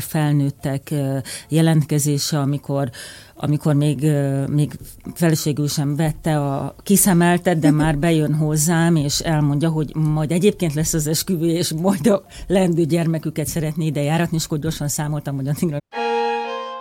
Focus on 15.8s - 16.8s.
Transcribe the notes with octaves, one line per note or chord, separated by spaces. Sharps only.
A#3 G#5
C5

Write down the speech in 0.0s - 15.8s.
felnőttek jelentkezése, amikor amikor még, még feleségül sem vette a kiszemeltet, de már bejön hozzám, és elmondja, hogy majd egyébként lesz az esküvő, és majd a lendő gyermeküket szeretné ide járatni, és akkor gyorsan számoltam, hogy addigra